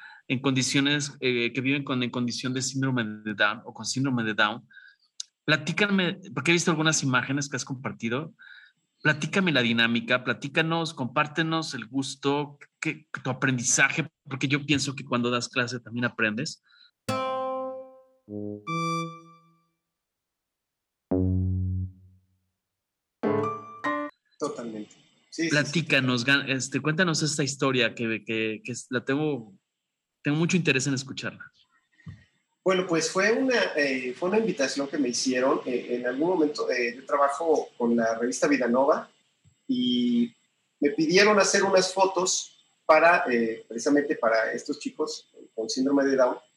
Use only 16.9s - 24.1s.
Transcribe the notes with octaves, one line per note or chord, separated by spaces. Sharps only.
C4
G#2
E3 D6
F#2
A2 D3 G#3 A3
D6
D4 C6 A#6